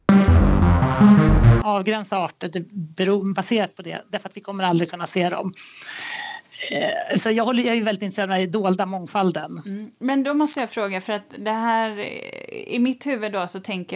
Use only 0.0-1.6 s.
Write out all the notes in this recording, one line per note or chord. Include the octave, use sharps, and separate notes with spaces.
G3
E2
G1
F2
C3
G#3
D#3
F1
A#2